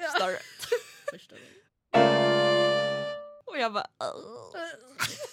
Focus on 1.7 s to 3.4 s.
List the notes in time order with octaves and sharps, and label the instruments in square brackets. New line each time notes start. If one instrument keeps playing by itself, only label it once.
[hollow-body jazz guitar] C#2 C#3 E5 [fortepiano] A3 A#4 F5 [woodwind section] F4 [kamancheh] D5